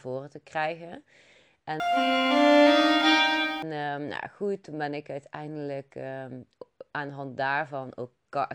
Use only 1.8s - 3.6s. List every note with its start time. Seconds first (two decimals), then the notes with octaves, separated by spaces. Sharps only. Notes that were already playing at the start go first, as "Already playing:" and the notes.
Already playing: F5
1.94 C4
2.30 D4 F5
2.66 D#4
3.02 D#4 G5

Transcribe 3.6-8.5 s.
um, nou goed, toen ben ik uiteindelijk um, aan de hand daarvan ook ka